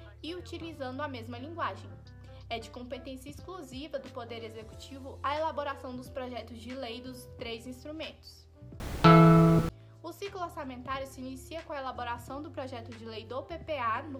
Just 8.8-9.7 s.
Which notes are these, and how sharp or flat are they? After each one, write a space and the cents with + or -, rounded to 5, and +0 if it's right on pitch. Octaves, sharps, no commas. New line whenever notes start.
E3 +0 A4 -30 F5 +0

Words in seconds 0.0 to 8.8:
e utilizando a mesma linguagem. É de competência exclusiva do Poder Executivo a elaboração dos projetos de lei dos três instrumentos.